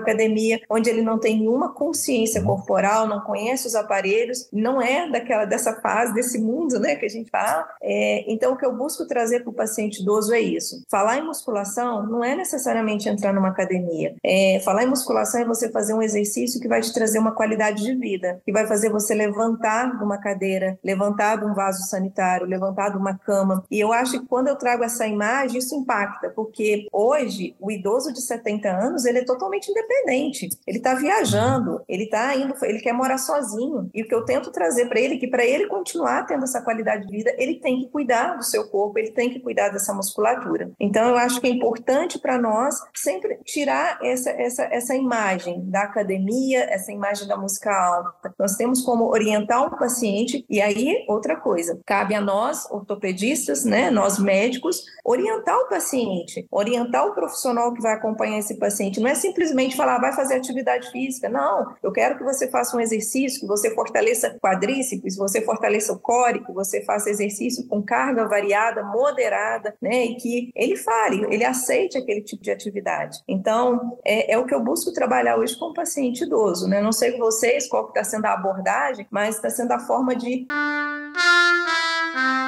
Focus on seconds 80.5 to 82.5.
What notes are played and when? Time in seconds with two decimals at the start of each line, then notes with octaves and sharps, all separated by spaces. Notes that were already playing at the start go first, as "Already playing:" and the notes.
Already playing: D4
81.16 F4
81.66 E4
82.15 C4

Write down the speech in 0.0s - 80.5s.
academia onde ele não tem nenhuma consciência corporal, não conhece os aparelhos, não é daquela dessa fase, desse mundo né, que a gente fala. É, então, o que eu busco trazer para o paciente idoso é isso. Falar em musculação não é necessariamente entrar numa academia. É, falar em musculação é você fazer um exercício que vai te trazer uma qualidade de vida, que vai fazer você levantar de uma cadeira, levantar de um vaso sanitário, levantar de uma cama. E eu acho que quando eu trago essa imagem, isso impacta, porque hoje o idoso de 70 anos ele é totalmente independente. Ele está viajando, ele está indo, ele quer morar sozinho. E o que eu tento trazer para ele que para ele continuar tendo essa qualidade de vida, ele tem que cuidar do seu corpo, ele tem que cuidar dessa musculatura. Então eu acho que é importante para nós sempre tirar essa, essa, essa imagem da academia, essa imagem da música alta. Nós temos como orientar o paciente e aí outra coisa, cabe a nós ortopedistas, né, nós médicos, orientar o paciente, orientar o profissional que vai acompanhar esse paciente. Não é simplesmente falar vai fazer atividade física, não. Eu quero que você faça um exercício, que você fortaleça quadríceps, você fortaleça o córico, você faça exercício com carga variada, moderada, né? E que ele fale, ele aceite aquele tipo de atividade. Então, é, é o que eu busco trabalhar hoje com o paciente idoso, né? Não sei com vocês qual está sendo a abordagem, mas está sendo a forma de